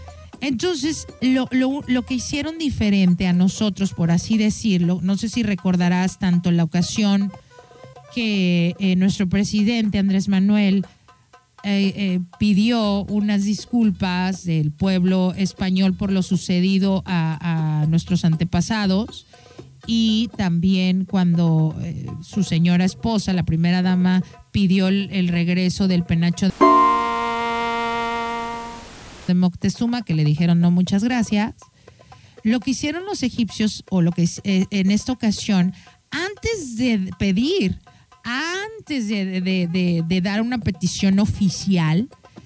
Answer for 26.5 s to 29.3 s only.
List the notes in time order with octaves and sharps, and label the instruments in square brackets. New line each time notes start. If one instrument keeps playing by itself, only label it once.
[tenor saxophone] A#3 [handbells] D4 F#4 E5 [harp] C6